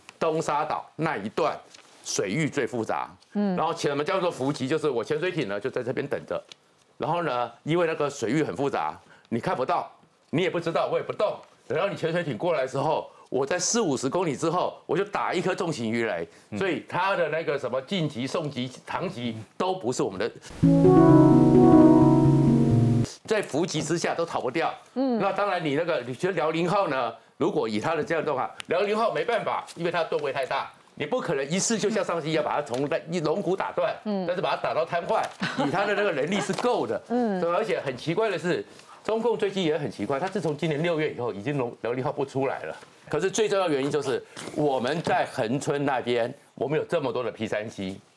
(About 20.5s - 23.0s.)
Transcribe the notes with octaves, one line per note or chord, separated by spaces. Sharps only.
E3 C#4
C#3 F#4
E4
C#3 D#4
B3
B3 F#4
E4
D#4
B3 E4
C#3
C#3
A#3
A#2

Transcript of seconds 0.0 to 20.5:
东沙岛那一段。水域最复杂，嗯，然后什么叫做伏击？就是我潜水艇呢就在这边等着，然后呢，因为那个水域很复杂，你看不到，你也不知道，我也不动。等到你潜水艇过来之后，我在四五十公里之后，我就打一颗重型鱼雷，所以它的那个什么晋级、送级、唐级都不是我们的，